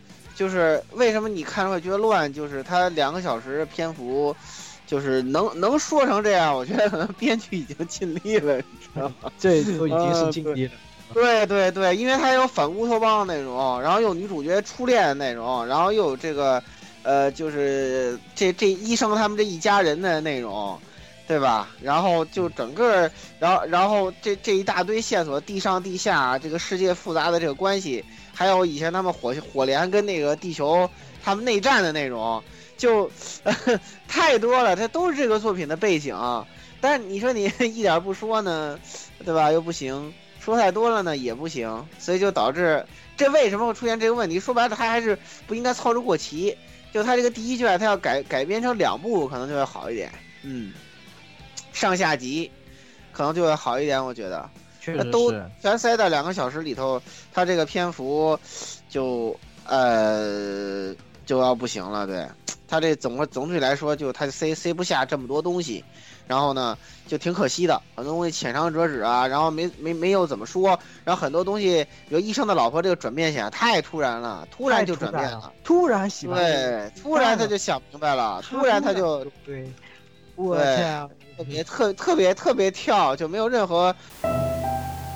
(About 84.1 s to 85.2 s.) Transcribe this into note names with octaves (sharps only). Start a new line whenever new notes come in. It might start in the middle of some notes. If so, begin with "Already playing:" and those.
E2 C3 E3 E5
G5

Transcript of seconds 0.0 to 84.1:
就是为什么你看着会觉得乱？就是它两个小时篇幅，就是能能说成这样，我觉得可能编剧已经尽力了，你知道吗？这都已经是尽力了。对对对，因为它有反乌托邦的内容，然后有女主角初恋的内容，然后又有这个，呃，就是这这医生他们这一家人的内容，对吧？然后就整个，然后然后这这一大堆线索，地上地下这个世界复杂的这个关系，还有以前他们火火联跟那个地球他们内战的内容，就太多了，它都是这个作品的背景。但是你说你 一点不说呢，对吧？又不行。说太多了呢也不行，所以就导致这为什么会出现这个问题？说白了，他还是不应该操之过急。就他这个第一卷，他要改改编成两部，可能就会好一点。嗯，上下集可能就会好一点，我觉得。确实都全塞在两个小时里头，他这个篇幅就呃就要不行了。对他这总个总体来说，就他塞塞不下这么多东西。然后呢，就挺可惜的，很多东西浅尝辄止啊，然后没没没有怎么说，然后很多东西，比如医生的老婆这个转变线太突然了，突然就转变了，突然喜欢，对，突然他就想明白了，突然他就对，我天，特别特特别特别跳，就没有任何